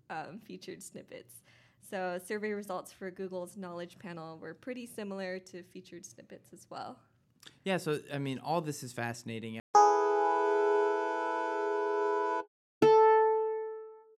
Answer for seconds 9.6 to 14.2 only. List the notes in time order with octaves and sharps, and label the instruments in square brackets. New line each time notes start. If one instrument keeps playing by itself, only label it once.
[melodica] E4 A4 B4 [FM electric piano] G#4
[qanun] A4